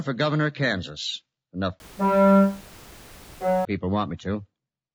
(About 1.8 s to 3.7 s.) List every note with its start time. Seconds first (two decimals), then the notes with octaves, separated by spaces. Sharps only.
2.00 G3
3.41 F#3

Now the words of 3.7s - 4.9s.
people want me to.